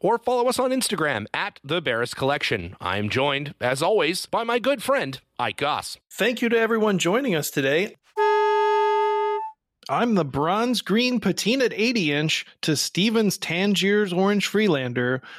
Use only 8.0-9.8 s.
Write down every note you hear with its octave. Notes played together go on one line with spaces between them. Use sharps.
G#4 A5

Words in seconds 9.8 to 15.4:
I'm the bronze green patinaed 80 inch to Stevens Tangier's orange Freelander.